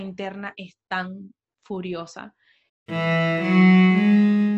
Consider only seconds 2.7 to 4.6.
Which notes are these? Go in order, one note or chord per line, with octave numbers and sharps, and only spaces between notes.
E3
F#3
G#3